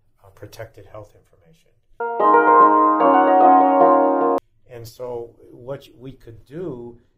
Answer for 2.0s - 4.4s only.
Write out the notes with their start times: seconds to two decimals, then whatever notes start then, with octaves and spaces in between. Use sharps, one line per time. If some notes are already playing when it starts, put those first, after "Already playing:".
Already playing: A#3 F5
2.19 G#3 D#4 D#5
2.34 A#4
2.47 C5
2.60 G#3 D#4
3.00 A#3 C#4 F4 C#5
3.14 F#5
3.27 D#5
3.40 A#3 C#4 F4 D#5
3.60 C#5
3.80 A#3 D#4 F4
4.21 A#3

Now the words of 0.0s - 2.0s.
uh, protected health information.